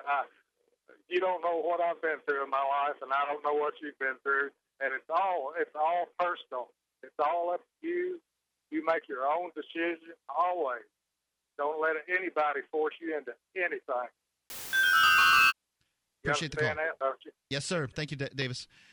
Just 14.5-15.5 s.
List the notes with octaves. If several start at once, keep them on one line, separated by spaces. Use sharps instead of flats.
G6
F#6
E6
D#6
C#6
D6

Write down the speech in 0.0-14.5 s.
I, you don't know what I've been through in my life, and I don't know what you've been through, and it's all it's all personal. It's all up to you. You make your own decision always. Don't let anybody force you into anything.